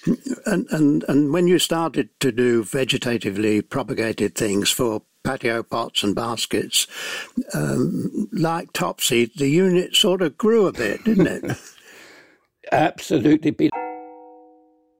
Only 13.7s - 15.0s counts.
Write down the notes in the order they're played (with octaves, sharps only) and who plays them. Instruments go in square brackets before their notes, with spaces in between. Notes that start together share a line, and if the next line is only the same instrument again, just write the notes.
[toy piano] D#4 B4 F#5 G5 A#5